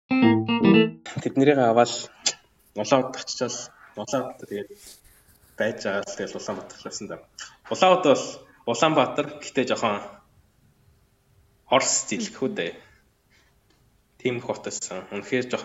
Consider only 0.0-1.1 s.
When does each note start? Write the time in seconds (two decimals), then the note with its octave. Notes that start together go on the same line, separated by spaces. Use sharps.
0.11 C4
0.22 A2 A#3
0.49 A#3
0.61 E3 G3 A#3
0.74 A3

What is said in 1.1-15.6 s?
тэднэрийг аваад улаан удаа очичаал улаан удаа тэгээд байж байгаа л тэгэл Улаанбаатар лсэн да. Улаан удаа бол Улаанбаатар гэтээ жоохон Орос стил гэх үү дээ. Тийм их хотосон. Үнэхээр жоох